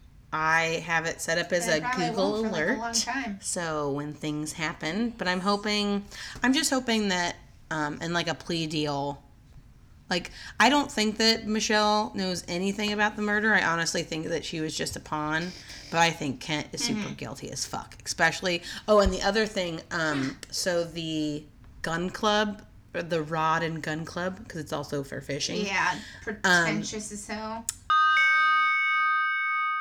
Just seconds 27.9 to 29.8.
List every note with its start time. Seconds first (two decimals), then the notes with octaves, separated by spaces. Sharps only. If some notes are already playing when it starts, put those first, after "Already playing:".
Already playing: D#6 G6
28.17 C#7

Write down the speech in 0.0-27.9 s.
I have it set up as They a Google for, like, alert. a. So when things happen, but I'm hoping, I'm just hoping that, um, in like a plea deal. Like, I don't think that Michelle knows anything about the murder. I honestly think that she was just a pawn. But I think Kent is super Mm-hmm. guilty as fuck. Especially, oh, and the other thing, um, so the gun club, the rod and gun club, because it's also for fishing Yeah, Um, pretentious as hell.